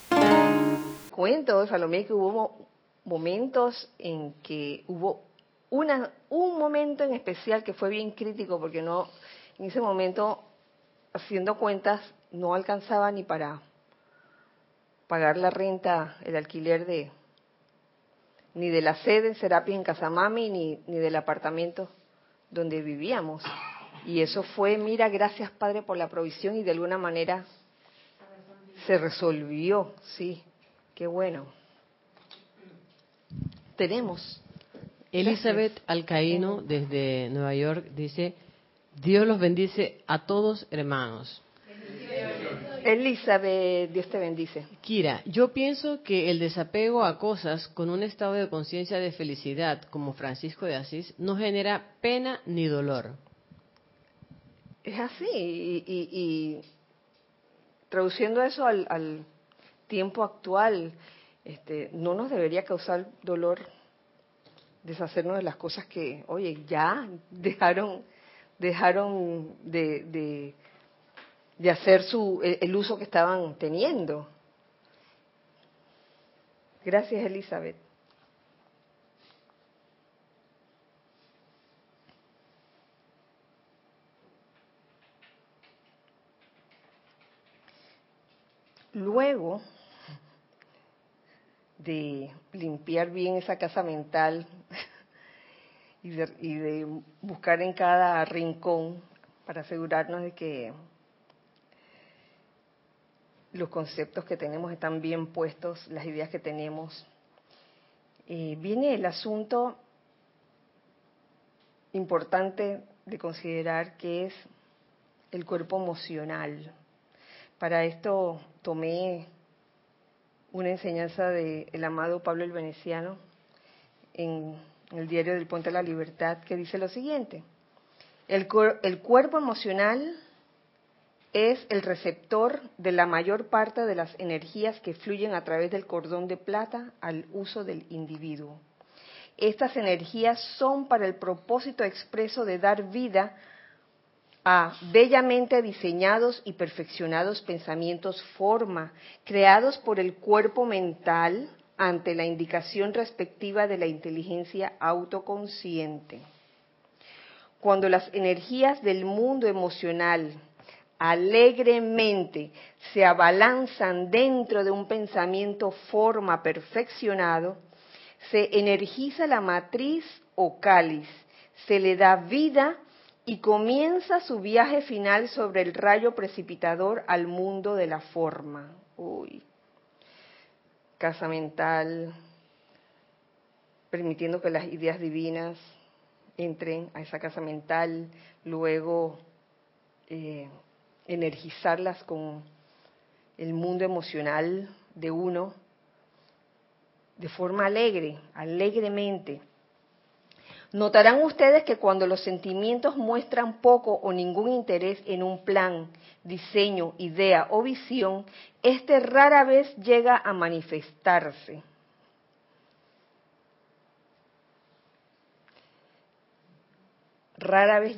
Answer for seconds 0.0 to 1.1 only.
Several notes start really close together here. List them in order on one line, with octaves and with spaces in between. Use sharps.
F4 D4 G#3 D3 D#4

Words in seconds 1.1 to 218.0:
cuento, Salomé, que hubo momentos en que hubo una, un momento en especial que fue bien crítico porque no, en ese momento, haciendo cuentas, no alcanzaba ni para pagar la renta, el alquiler de, ni de la sede en Serapis en Casamami, ni, ni del apartamento donde vivíamos. Y eso fue, mira, gracias Padre por la provisión y de alguna manera se resolvió, sí, qué bueno. Tenemos Elizabeth Alcaíno desde Nueva York dice, Dios los bendice a todos hermanos. Elizabeth, Dios te bendice. Kira, yo pienso que el desapego a cosas con un estado de conciencia de felicidad, como Francisco de Asís, no genera pena ni dolor. Es así, y, traduciendo eso al, tiempo actual, este, no nos debería causar dolor deshacernos de las cosas que, oye, ya dejaron, dejaron de, de, hacer su, el uso que estaban teniendo. Gracias, Elizabeth. Luego de limpiar bien esa casa mental y de, buscar en cada rincón para asegurarnos de que los conceptos que tenemos están bien puestos, las ideas que tenemos. Eh, viene el asunto importante de considerar que es el cuerpo emocional. Para esto tomé una enseñanza del amado Pablo el Veneciano en el diario del Puente de la Libertad que dice lo siguiente, el, el cuerpo emocional es el receptor de la mayor parte de las energías que fluyen a través del cordón de plata al uso del individuo. Estas energías son para el propósito expreso de dar vida a bellamente diseñados y perfeccionados pensamientos forma, creados por el cuerpo mental ante la indicación respectiva de la inteligencia autoconsciente. Cuando las energías del mundo emocional alegremente se abalanzan dentro de un pensamiento forma perfeccionado, se energiza la matriz o cáliz, se le da vida y comienza su viaje final sobre el rayo precipitador al mundo de la forma. Uy. Casa mental, permitiendo que las ideas divinas entren a esa casa mental, luego eh, energizarlas con el mundo emocional de uno de forma alegre, alegremente. Notarán ustedes que cuando los sentimientos muestran poco o ningún interés en un plan, diseño, idea o visión, este rara vez llega a manifestarse. Rara vez